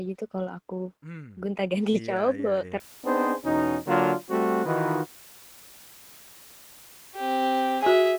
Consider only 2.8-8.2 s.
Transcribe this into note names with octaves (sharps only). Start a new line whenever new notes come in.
B3 C4 D4 D#4 G#4 C5
E2 B2 C#4 D#4
D3 F#3 A#3 D4 F4
G3 A3 C4 F#4
D#3 E3 D#4 F4 F#4 B4
C4 G4
F#4 G#4 E5 G#5